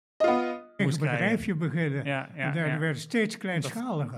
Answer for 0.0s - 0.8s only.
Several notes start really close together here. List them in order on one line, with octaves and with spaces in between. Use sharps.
D#5 F4 B3